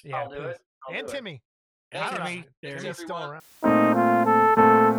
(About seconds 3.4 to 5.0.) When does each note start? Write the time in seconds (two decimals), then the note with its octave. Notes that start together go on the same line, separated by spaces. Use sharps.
3.64 A#2 A3 C4 D#4
3.95 F4
4.26 A4
4.57 A#2 A3 C4 A4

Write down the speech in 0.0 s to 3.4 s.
Yeah. I'll do please. it. I'll And do. Timmy. And I don't know. Thanks, he still everyone.